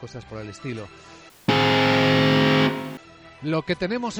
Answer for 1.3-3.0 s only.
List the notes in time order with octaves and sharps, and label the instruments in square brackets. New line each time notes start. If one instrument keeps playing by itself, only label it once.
[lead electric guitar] C4 G#4